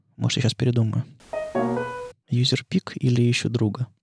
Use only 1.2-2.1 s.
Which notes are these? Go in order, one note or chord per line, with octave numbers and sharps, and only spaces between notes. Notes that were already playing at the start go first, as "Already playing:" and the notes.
D#5
B2 A#3 C#5
B4